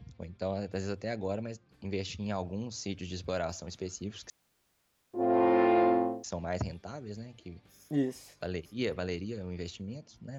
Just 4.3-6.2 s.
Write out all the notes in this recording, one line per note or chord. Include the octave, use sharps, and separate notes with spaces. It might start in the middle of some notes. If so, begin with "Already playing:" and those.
A2 C4 F4